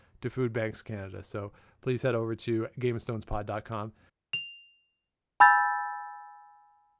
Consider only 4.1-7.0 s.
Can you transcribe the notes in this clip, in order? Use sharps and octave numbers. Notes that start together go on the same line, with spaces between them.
F7
G#5 B5 E6 G6 A6